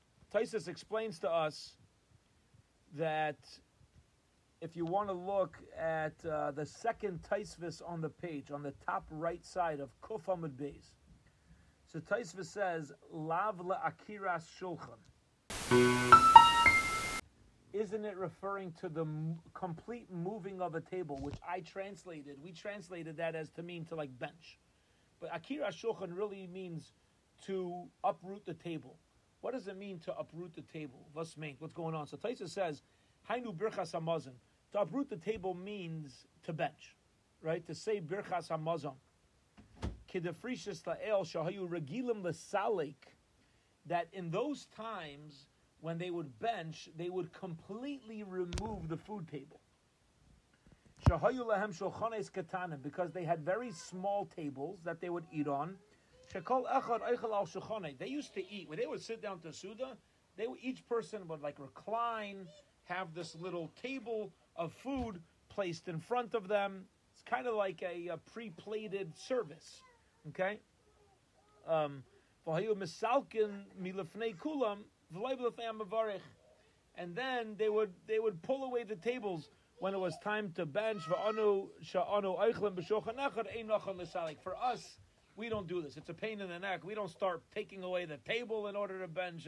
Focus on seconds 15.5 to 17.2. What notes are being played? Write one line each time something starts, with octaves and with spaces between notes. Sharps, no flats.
B2
E6
A#5
C7